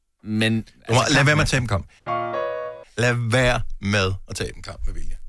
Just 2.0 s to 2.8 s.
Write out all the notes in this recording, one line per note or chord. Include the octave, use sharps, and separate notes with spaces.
A#2 D#5 F5 C#6
B4 C#5 D#5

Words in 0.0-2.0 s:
Men, altså, må, lad være med at tabe en kamp.